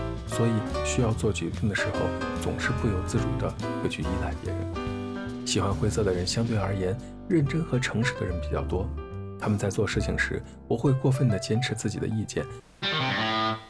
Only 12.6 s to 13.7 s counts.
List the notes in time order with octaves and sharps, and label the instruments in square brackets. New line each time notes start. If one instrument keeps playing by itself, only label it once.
[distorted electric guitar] G3
D#3
C3
G2
A2